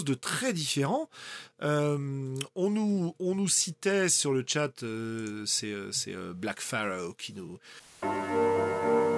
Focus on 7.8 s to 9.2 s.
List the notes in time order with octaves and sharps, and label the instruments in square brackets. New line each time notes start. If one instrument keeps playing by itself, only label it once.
[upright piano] G2
G3 A#3
G2
G3 A#3